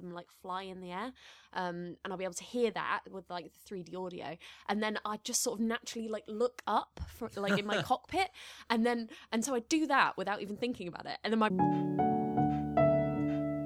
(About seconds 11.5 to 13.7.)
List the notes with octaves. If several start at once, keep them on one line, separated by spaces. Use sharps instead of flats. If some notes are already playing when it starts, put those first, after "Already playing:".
Already playing: F#3
D3 G#5
A3 F#5
D2 F#5
D3 E5
D3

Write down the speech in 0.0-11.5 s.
them like fly in the air, um, and I'll be able to hear that with like the three D audio. And then I just sort of naturally like look up for like in my cockpit, and then and so I do that without even thinking about it, and then my